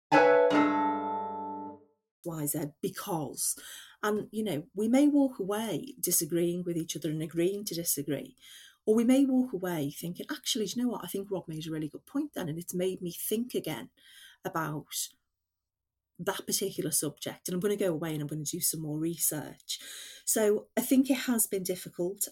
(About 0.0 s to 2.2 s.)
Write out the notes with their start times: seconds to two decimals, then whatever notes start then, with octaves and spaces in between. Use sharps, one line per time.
0.12 B4 C#5 E5 G#5 A5
0.50 G2 G#3 A4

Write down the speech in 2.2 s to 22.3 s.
Y, Z because, and, you know, we may walk away disagreeing with each other and agreeing to disagree. Or we may walk away thinking, actually, you know what? I think Rob made a really good point then, and it's made me think again about that particular subject and I'm going to go away and I'm going to do some more research. So I think it has been difficult.